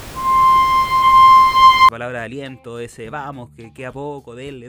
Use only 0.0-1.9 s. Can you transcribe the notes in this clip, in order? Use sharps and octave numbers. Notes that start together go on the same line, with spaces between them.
C6
C6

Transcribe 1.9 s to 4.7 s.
palabra de aliento, ese vamos, que queda poco, dele,